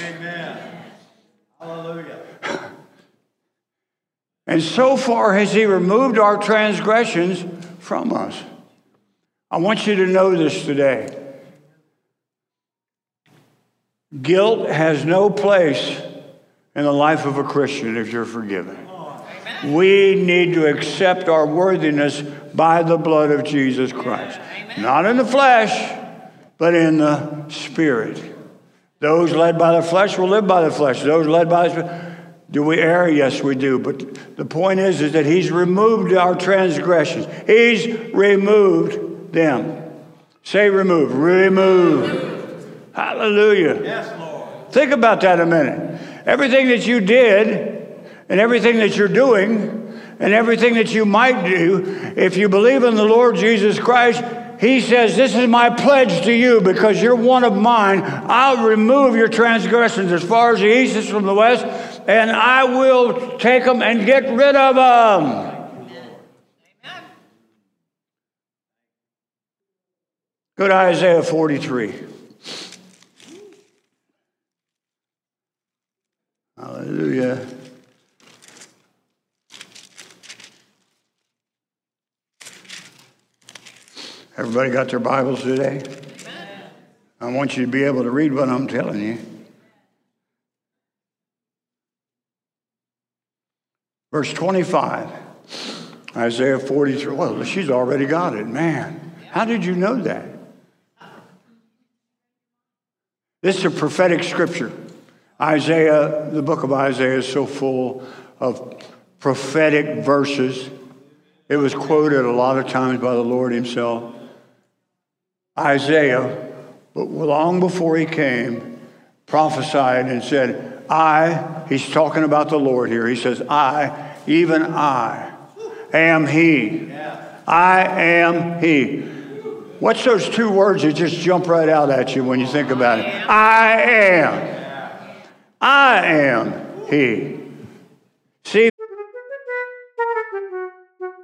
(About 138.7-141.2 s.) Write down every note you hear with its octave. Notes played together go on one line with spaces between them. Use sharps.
A4
G4
G#4
B4
C#5
B4
A#4
A#4
A4
G4
F#4
F#4